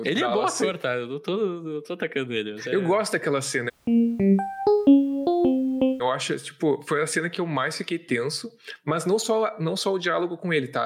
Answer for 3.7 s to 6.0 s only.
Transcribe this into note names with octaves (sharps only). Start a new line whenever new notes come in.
A#3
G3
G5
G#4
C#4
F4
C4
C4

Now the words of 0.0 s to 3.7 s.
Ele é bom ator, tá? Eu tô, eu tô atacando ele. Eu gosto daquela cena.